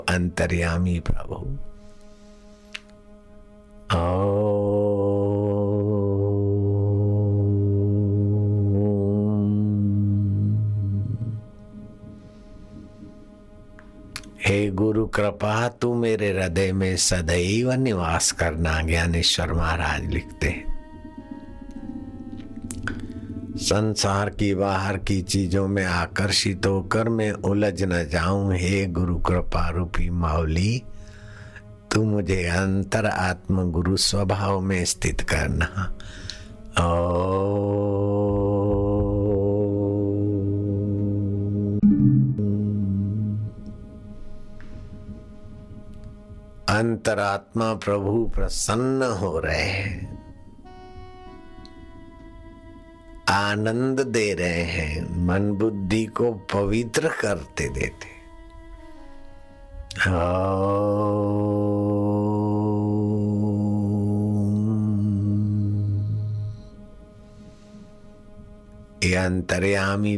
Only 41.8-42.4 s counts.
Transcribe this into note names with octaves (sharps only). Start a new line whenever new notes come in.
G#3
D4
C3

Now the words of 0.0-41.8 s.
अंतर्यामी प्रभु। हे गुरु कृपा, तू मेरे हृदय में सदैव निवास करना, ज्ञानेश्वर महाराज लिखते संसार की बाहर की चीज़ों में आकर्षित होकर मैं उलझ न जाऊँ। हे गुरु कृपा रूपी माउली तू मुझे अंतर आत्म गुरु स्वभाव में स्थित करना। ओ।